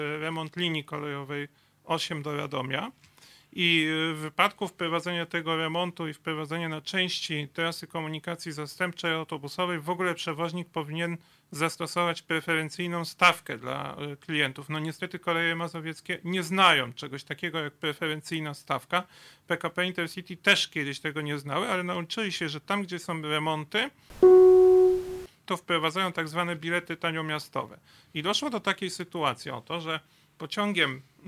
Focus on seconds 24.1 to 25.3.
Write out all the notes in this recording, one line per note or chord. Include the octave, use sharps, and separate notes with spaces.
F#4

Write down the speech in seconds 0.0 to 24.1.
remont linii kolejowej 8 do Radomia. I w wypadku wprowadzenia tego remontu i wprowadzenia na części trasy komunikacji zastępczej autobusowej w ogóle przewoźnik powinien zastosować preferencyjną stawkę dla klientów. No niestety koleje mazowieckie nie znają czegoś takiego jak preferencyjna stawka. PKP Intercity też kiedyś tego nie znały, ale nauczyli się, że tam, gdzie są remonty,